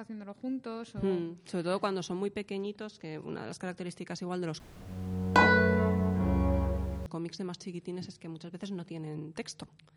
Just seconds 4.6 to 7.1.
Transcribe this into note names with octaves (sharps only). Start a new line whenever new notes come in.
F#2
A3 B4
C#2 C#3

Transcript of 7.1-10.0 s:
cómics de más chiquitines es que muchas veces no tienen texto.